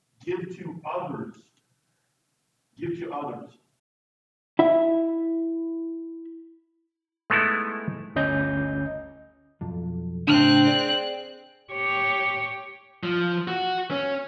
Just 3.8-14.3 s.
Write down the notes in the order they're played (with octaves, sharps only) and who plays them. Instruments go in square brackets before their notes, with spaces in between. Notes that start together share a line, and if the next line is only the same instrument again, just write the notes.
[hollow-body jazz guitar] E4 E5
[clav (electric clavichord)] G#3 A3 B3 D#4 E4
[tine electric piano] G1 D2 C#4 D#5 G6
[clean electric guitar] B1 F2
[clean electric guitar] A2 C#3 D4 [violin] C4 F#6
[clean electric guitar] G#4 D5
[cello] G4 C#5
[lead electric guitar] F3
F#4
C#4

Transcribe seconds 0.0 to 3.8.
give to others. Give to others.